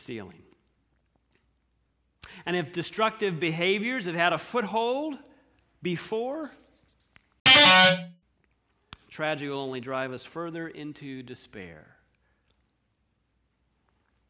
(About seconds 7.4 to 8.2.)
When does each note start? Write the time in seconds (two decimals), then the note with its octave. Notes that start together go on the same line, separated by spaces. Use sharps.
7.47 C4
7.57 D4
7.66 F#3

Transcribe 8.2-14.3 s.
tragedy will only drive us further into despair.